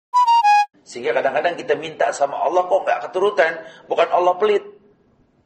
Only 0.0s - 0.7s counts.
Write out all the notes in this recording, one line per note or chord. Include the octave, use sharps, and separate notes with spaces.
B5
A#5
G#5